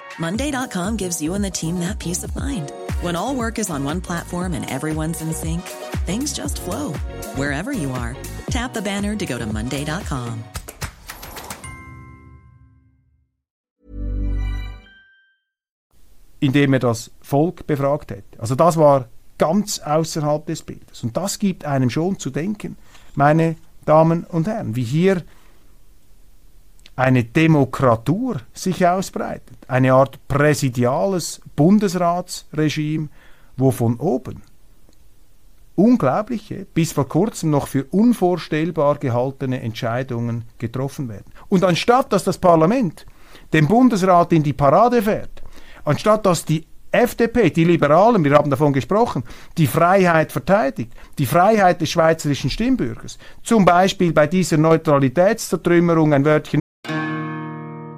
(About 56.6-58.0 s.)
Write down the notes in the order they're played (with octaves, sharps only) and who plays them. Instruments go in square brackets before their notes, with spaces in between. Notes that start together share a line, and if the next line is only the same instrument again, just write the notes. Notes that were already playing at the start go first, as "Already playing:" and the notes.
[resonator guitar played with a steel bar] A#2 D#3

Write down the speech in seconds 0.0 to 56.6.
Monday.com gives you and the team that peace of mind. When all work is on one platform and everyone's in sync, things just flow wherever you are. Tap the banner to go to Monday.com. Indem er das Volk befragt hätte. Also das war ganz außerhalb des Bildes. Und das gibt einem schon zu denken, meine Damen und Herren, wie hier eine Demokratur sich ausbreitet, eine Art präsidiales Bundesratsregime, wo von oben unglaubliche, bis vor kurzem noch für unvorstellbar gehaltene Entscheidungen getroffen werden. Und anstatt dass das Parlament den Bundesrat in die Parade fährt, anstatt dass die FDP, die Liberalen, wir haben davon gesprochen, die Freiheit verteidigt, die Freiheit des schweizerischen Stimmbürgers, zum Beispiel bei dieser Neutralitätszertrümmerung ein Wörtchen